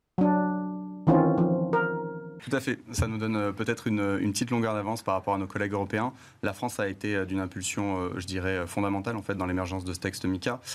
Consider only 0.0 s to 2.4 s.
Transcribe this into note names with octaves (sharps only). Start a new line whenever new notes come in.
F#3 D4
D#3 E3 C4 C#4 F4
F3
A#4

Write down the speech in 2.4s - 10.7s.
Tout à fait. Ça nous donne peut-être une, petite longueur d'avance par rapport à nos collègues européens. La France a été d'une impulsion, je dirais, fondamentale en fait dans l'émergence de ce texte MICA.